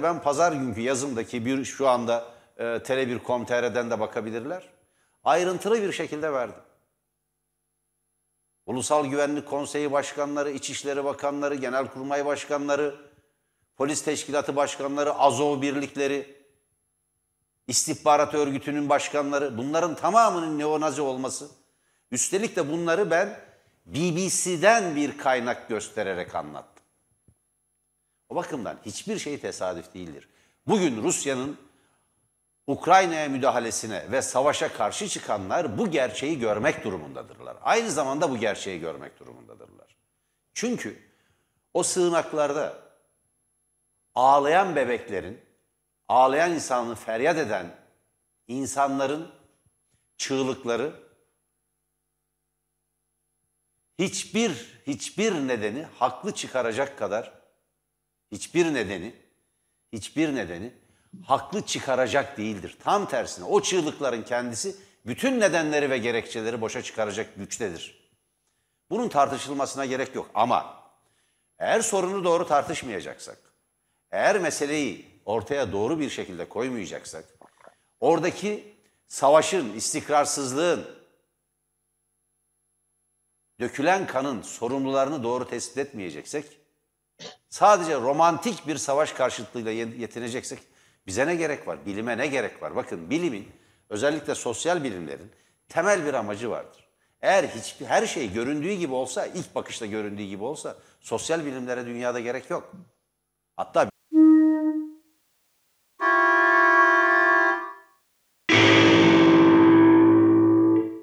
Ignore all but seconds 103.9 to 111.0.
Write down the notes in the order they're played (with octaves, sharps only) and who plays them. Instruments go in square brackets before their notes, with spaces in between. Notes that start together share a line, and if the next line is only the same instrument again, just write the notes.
[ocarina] D#4
[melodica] E4 F4 G4 [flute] C#6
[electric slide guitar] E4 G4 A4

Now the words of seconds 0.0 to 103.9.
Ben pazar günkü yazımdaki bir şu anda e, Tele1.com.tr'den de bakabilirler. Ayrıntılı bir şekilde verdim. Ulusal Güvenlik Konseyi başkanları, İçişleri Bakanları, Genelkurmay Başkanları, Polis Teşkilatı Başkanları, Azov birlikleri, istihbarat örgütünün başkanları bunların tamamının neonazi olması. Üstelik de bunları ben BBC'den bir kaynak göstererek anlattım. O bakımdan hiçbir şey tesadüf değildir. Bugün Rusya'nın Ukrayna'ya müdahalesine ve savaşa karşı çıkanlar bu gerçeği görmek durumundadırlar. Aynı zamanda bu gerçeği görmek durumundadırlar. Çünkü o sığınaklarda ağlayan bebeklerin, ağlayan insanı feryat eden insanların çığlıkları hiçbir hiçbir nedeni haklı çıkaracak kadar hiçbir nedeni hiçbir nedeni haklı çıkaracak değildir. Tam tersine o çığlıkların kendisi bütün nedenleri ve gerekçeleri boşa çıkaracak güçtedir. Bunun tartışılmasına gerek yok ama eğer sorunu doğru tartışmayacaksak, eğer meseleyi ortaya doğru bir şekilde koymayacaksak, oradaki savaşın, istikrarsızlığın, dökülen kanın sorumlularını doğru tespit etmeyeceksek, sadece romantik bir savaş karşıtlığıyla yetineceksek bize ne gerek var? Bilime ne gerek var? Bakın bilimin, özellikle sosyal bilimlerin temel bir amacı vardır. Eğer hiçbir her şey göründüğü gibi olsa, ilk bakışta göründüğü gibi olsa sosyal bilimlere dünyada gerek yok. Hatta